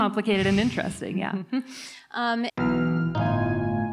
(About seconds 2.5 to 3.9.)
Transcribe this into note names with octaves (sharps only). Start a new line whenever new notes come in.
B1 B2 E3 F6
G1 A2 D#4 F4 G#5